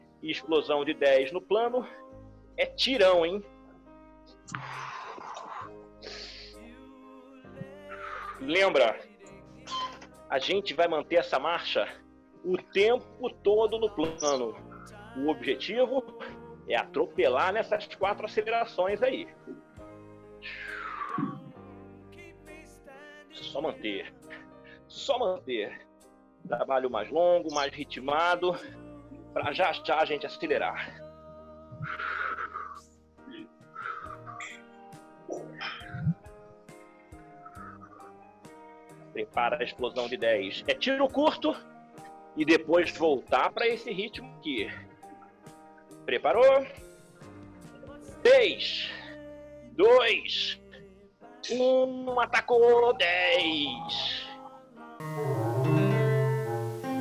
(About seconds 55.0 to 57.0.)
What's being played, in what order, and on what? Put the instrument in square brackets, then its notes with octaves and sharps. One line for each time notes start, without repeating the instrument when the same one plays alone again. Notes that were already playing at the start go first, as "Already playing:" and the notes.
Already playing: [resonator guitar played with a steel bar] D#3
[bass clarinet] D3
C3
A2
A#2
C3
[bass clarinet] C3 [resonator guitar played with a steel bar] D#3
[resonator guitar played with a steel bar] G3
A3
[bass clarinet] A#2
[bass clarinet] A#2 [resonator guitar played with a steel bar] C4